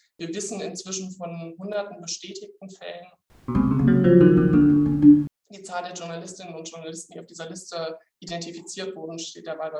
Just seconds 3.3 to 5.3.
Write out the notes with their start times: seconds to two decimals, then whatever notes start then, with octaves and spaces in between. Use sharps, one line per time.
3.48 B2
3.55 C3 G#3
3.71 C#3
3.79 A#3
3.88 F#3
4.04 F3 B3
4.20 D#3 C4
4.37 D#3 C4
4.53 D3 B3
4.70 C4
4.86 C#4
5.02 D4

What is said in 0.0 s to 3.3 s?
Wir wissen inzwischen von hunderten bestätigten Fällen.